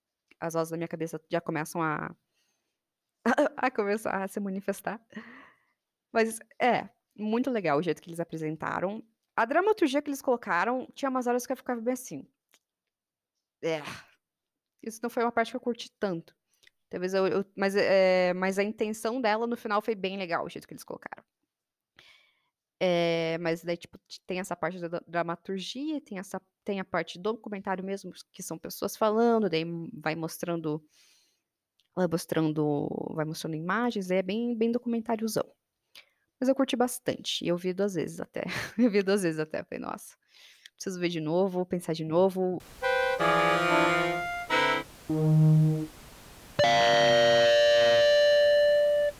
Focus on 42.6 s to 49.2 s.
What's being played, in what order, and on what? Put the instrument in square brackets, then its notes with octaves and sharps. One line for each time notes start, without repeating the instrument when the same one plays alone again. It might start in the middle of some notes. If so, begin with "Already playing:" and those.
[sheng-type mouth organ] B4 C5 G5
[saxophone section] E3 F3 [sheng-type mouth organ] G#4 D5
[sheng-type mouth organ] D4 E4
F5
[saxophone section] D3 C4 E4 [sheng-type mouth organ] B4 A#5 E6
[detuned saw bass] D#3
[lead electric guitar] D5 F5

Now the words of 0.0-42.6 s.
As vozes da minha cabeça já começam a. a começar a se manifestar. Mas é, muito legal o jeito que eles apresentaram. A dramaturgia que eles colocaram, tinha umas horas que eu ficava bem assim. É. Isso não foi uma parte que eu curti tanto. Talvez eu. eu mas, é, mas a intenção dela no final foi bem legal, o jeito que eles colocaram. É, mas daí, tipo, tem essa parte da dramaturgia, tem, essa, tem a parte do documentário mesmo, que são pessoas falando, daí vai mostrando. Vai mostrando. Vai mostrando imagens, é bem, bem documentáriozão. Mas eu curti bastante. Eu vi duas vezes até. eu vi duas vezes até. Falei, nossa, preciso ver de novo, pensar de novo.